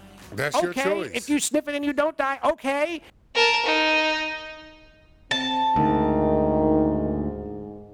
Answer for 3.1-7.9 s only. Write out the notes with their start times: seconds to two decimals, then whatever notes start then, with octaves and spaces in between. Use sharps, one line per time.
3.35 A#4 A5
3.65 D#4
5.31 C4 A5
5.76 D2 G#2 D#3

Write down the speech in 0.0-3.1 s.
That's your okay. choice. If you sniff it and you don't die, okay.